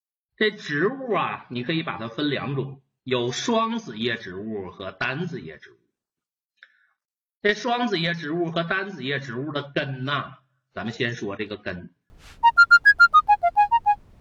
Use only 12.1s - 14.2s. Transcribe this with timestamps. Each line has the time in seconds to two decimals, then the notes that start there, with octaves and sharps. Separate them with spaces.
12.44 A#5
12.58 F6
12.71 F6
12.85 G#6
13.00 F6
13.14 D#6
13.29 G#5
13.43 F5
13.57 G#5
13.72 A#5
13.86 G#5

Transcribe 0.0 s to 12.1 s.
这植物啊，你可以把它分两种，有双子叶植物和单子叶植物。这双子叶植物和单子叶植物的根呐，咱们先说这个根。